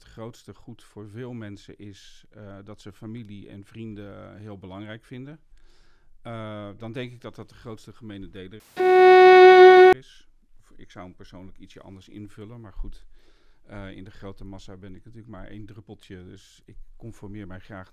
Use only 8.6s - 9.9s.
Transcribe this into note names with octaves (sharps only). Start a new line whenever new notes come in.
F#4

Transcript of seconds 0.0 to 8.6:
grootste goed voor veel mensen is eh, dat ze familie en vrienden heel belangrijk vinden, eh, dan denk ik dat dat de grootste gemene deler